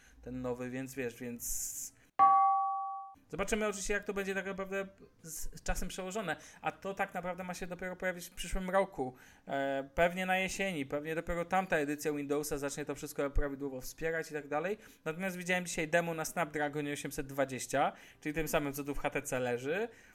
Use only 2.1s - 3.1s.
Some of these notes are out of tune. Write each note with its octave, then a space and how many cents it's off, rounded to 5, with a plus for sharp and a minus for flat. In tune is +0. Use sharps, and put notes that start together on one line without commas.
G5 +0 C#6 +40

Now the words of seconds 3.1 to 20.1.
Zobaczymy oczywiście, jak to będzie tak naprawdę z czasem przełożone, a to tak naprawdę ma się dopiero pojawić w przyszłym roku. E, pewnie na jesieni, pewnie dopiero tamta edycja Windowsa zacznie to wszystko prawidłowo wspierać i tak dalej. Natomiast widziałem dzisiaj demo na Snapdragonie 820, czyli tym samym, co tu w HTC leży.